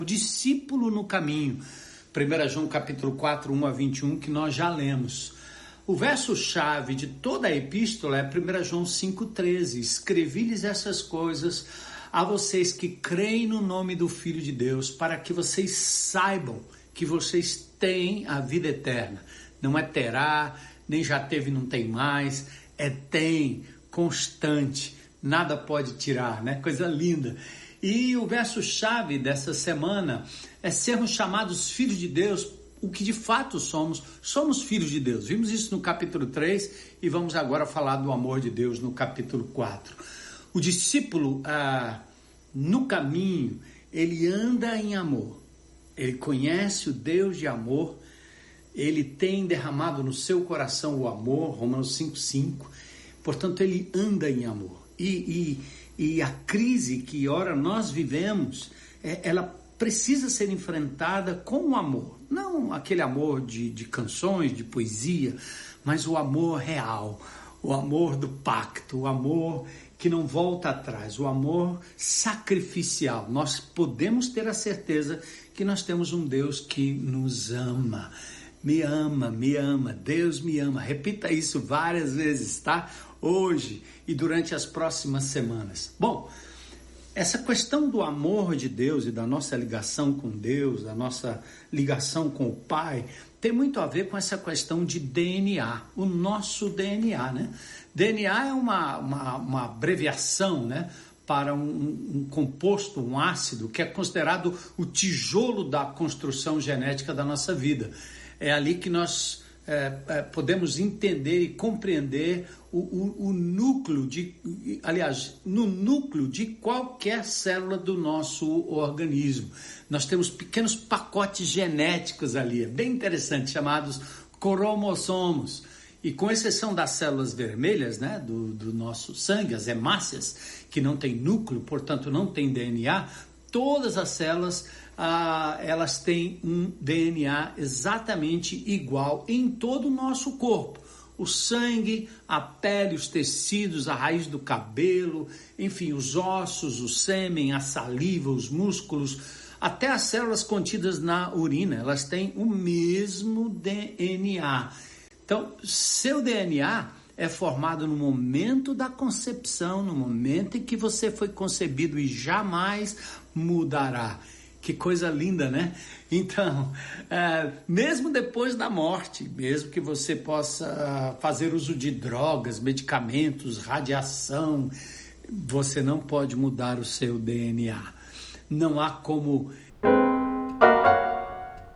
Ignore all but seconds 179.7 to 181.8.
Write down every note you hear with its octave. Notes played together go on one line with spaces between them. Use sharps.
G#3 C4 B4
F#4 A#4 D#5 F5 B5 D6
C#5 F5 F#5